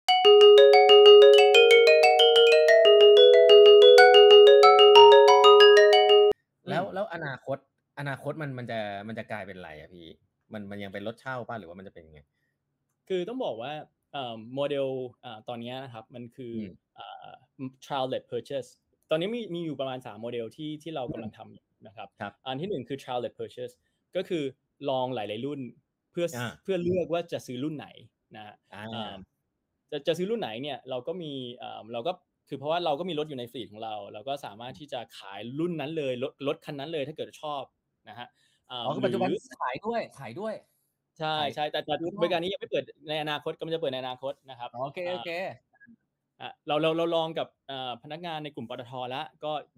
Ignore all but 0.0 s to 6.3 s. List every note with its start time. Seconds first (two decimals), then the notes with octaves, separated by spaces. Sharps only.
0.08 F#5 F#7
0.25 G#4
0.41 G#4
0.58 C#5
0.73 F#5
0.89 G#4
1.06 G#4
1.22 C#5
1.34 F#7
1.38 F#5 E7
1.54 A#4 D#7
1.71 A#4 C#7
1.87 D#5 D#7
2.03 F#5 E7
2.19 A#4 F#7
2.36 A#4 F#7
2.47 D#7
2.52 D#5 E7
2.68 E5 A#6
2.85 G#4
3.01 G#4
3.17 B4
3.34 E5
3.49 G#4
3.66 G#4
3.82 B4
3.98 F#5 F#6
4.14 G#4
4.31 G#4
4.47 C#5
4.63 F#5 E6
4.79 G#4
4.95 G#4 A#5
5.12 C#5
5.28 F#5 B5
5.44 G#4 D#6
5.60 G#4 G#6
5.77 D#5 A#6
5.93 F#5 F#7
6.09 G#4